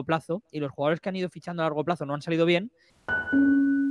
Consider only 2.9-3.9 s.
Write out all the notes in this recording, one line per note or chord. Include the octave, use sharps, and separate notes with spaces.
F#6
C#4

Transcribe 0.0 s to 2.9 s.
plazo y los jugadores que han ido fichando a largo plazo no han salido bien.